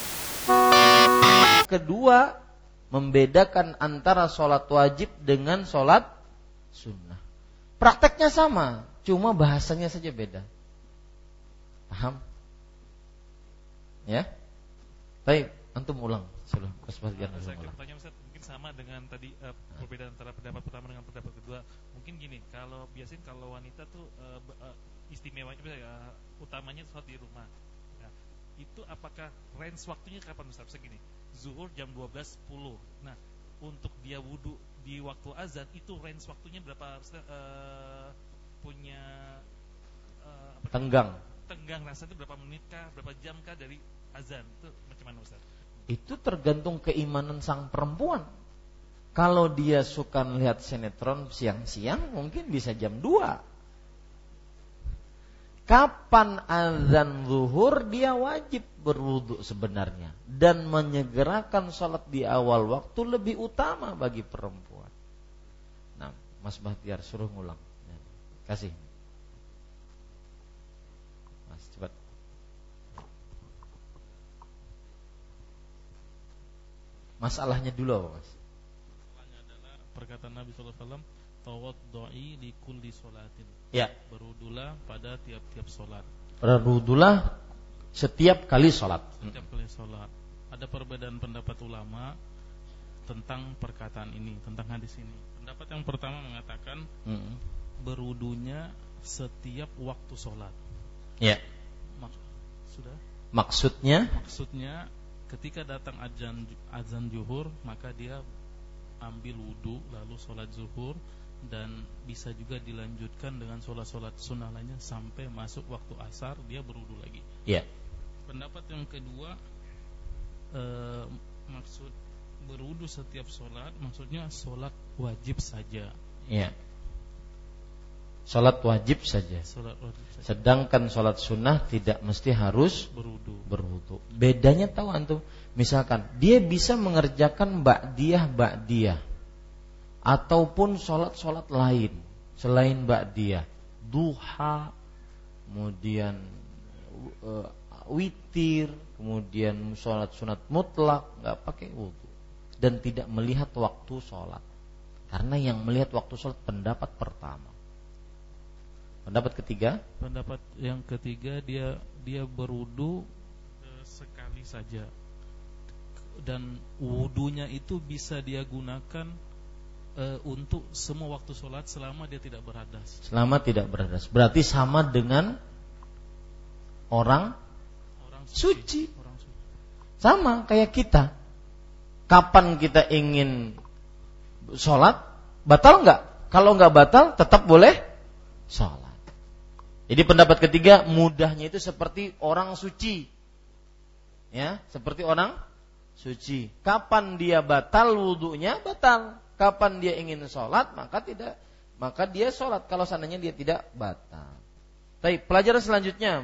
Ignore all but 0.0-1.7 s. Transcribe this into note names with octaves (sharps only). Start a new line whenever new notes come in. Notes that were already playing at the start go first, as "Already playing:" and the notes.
B3 F#4
A#3 D5
B2 G3
A4 G#5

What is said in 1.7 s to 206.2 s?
kedua membedakan antara sholat wajib dengan sholat sunnah. Prakteknya sama, cuma bahasanya saja beda. Paham? Ya? Baik, antum ulang. Sudah, Saya tanya Ustaz, mungkin sama dengan tadi uh, perbedaan antara pendapat pertama dengan pendapat kedua. Mungkin gini, kalau biasanya kalau wanita tuh uh, uh, istimewanya uh, utamanya sholat di rumah itu apakah range waktunya kapan Ustaz? Segini, zuhur jam 12.10. Nah, untuk dia wudhu di waktu azan itu range waktunya berapa Ustaz? Uh, punya uh, apa tenggang. Tenggang rasa itu berapa menit kah, berapa jam kah dari azan? Itu macam mana Ustaz? Itu tergantung keimanan sang perempuan. Kalau dia suka melihat sinetron siang-siang mungkin bisa jam 2 kapan azan zuhur dia wajib berwudu sebenarnya dan menyegerakan sholat di awal waktu lebih utama bagi perempuan. Nah, Mas Bahtiar suruh ngulang. Kasih. Mas cepat. Masalahnya dulu apa, Mas? Masalahnya adalah perkataan Nabi sallallahu alaihi wasallam li kulli sholatin. Ya. Berudulah pada tiap-tiap sholat. Berudulah setiap kali sholat. Setiap kali sholat. Ada perbedaan pendapat ulama tentang perkataan ini, tentang hadis ini. Pendapat yang pertama mengatakan mm berudunya setiap waktu sholat. Ya. Mak sudah. Maksudnya? Maksudnya ketika datang azan azan juhur maka dia ambil wudhu lalu sholat zuhur dan bisa juga dilanjutkan dengan sholat-sholat sunnah lainnya sampai masuk waktu asar dia berwudhu lagi. Ya. Pendapat yang kedua e, maksud berwudhu setiap sholat maksudnya sholat wajib saja. Ya. Sholat wajib saja. Sholat wajib saja. Sedangkan sholat sunnah tidak mesti harus. Berwudhu. Bedanya tahu antum? Misalkan dia bisa mengerjakan ba'diyah ba'diyah ataupun sholat-sholat lain selain ba'diyah, duha, kemudian uh, witir, kemudian sholat sunat mutlak nggak pakai wudhu dan tidak melihat waktu sholat karena yang melihat waktu sholat pendapat pertama pendapat ketiga pendapat yang ketiga dia dia berwudu eh, sekali saja dan wudunya itu bisa dia gunakan e, untuk semua waktu sholat selama dia tidak berhadas selama tidak berhadas berarti sama dengan orang suci. Sama kayak kita. Kapan kita ingin sholat, batal nggak? Kalau nggak batal, tetap boleh sholat. Jadi pendapat ketiga mudahnya itu seperti orang suci, ya, seperti orang suci. Kapan dia batal wudhunya batal. Kapan dia ingin sholat maka tidak, maka dia sholat. Kalau seandainya dia tidak batal. Tapi pelajaran selanjutnya,